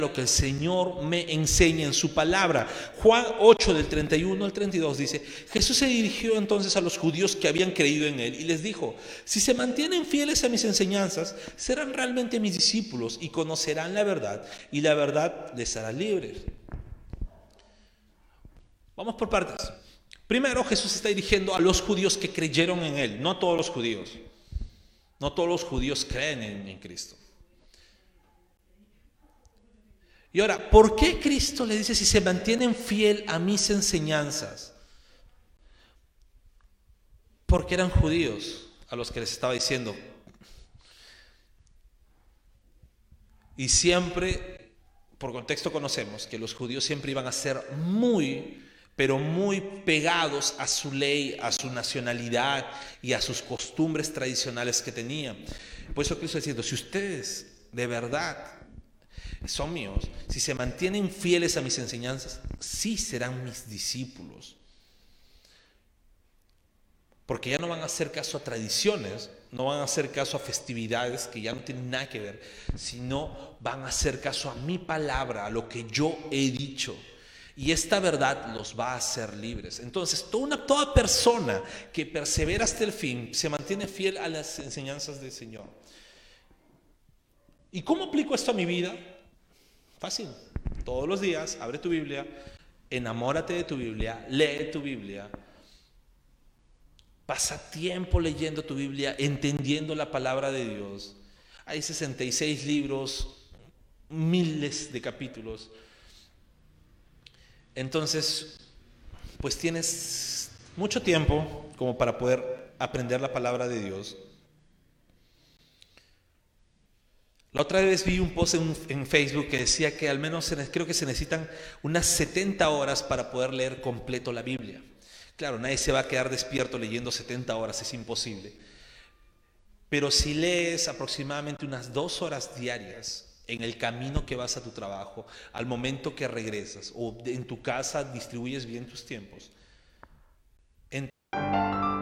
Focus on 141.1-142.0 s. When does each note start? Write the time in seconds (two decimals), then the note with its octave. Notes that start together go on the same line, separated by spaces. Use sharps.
141.33 G1 G2 D3 G3 G5
141.53 F5 A5
141.73 E6
141.83 D6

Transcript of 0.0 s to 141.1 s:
lo que el Señor me enseña en su palabra. Juan 8 del 31 al 32 dice, Jesús se dirigió entonces a los judíos que habían creído en él y les dijo, si se mantienen fieles a mis enseñanzas, serán realmente mis discípulos y conocerán la verdad y la verdad les hará libres. Vamos por partes. Primero Jesús está dirigiendo a los judíos que creyeron en él, no a todos los judíos. No todos los judíos creen en, en Cristo. Y ahora, ¿por qué Cristo le dice si se mantienen fiel a mis enseñanzas? Porque eran judíos a los que les estaba diciendo. Y siempre, por contexto conocemos que los judíos siempre iban a ser muy, pero muy pegados a su ley, a su nacionalidad y a sus costumbres tradicionales que tenían. Por eso Cristo diciendo, si ustedes de verdad son míos, si se mantienen fieles a mis enseñanzas, sí serán mis discípulos. Porque ya no van a hacer caso a tradiciones, no van a hacer caso a festividades que ya no tienen nada que ver, sino van a hacer caso a mi palabra, a lo que yo he dicho. Y esta verdad los va a hacer libres. Entonces, toda, persona que persevera hasta el fin se mantiene fiel a las enseñanzas del Señor. ¿Y cómo aplico esto a mi vida? Fácil. Todos los días abre tu Biblia, enamórate de tu Biblia, lee tu Biblia. Pasa tiempo leyendo tu Biblia, entendiendo la palabra de Dios. Hay 66 libros, miles de capítulos. Entonces, pues tienes mucho tiempo como para poder aprender la palabra de Dios. La otra vez vi un post en, Facebook que decía que al menos creo que se necesitan unas 70 horas para poder leer completo la Biblia. Claro, nadie se va a quedar despierto leyendo 70 horas, es imposible. Pero si lees aproximadamente unas dos horas diarias en el camino que vas a tu trabajo, al momento que regresas o en tu casa distribuyes bien tus tiempos, en